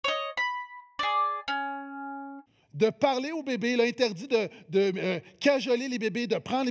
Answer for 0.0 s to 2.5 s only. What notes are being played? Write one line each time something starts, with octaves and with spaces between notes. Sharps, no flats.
C#5 D#5
B5
G#4 D5
C#4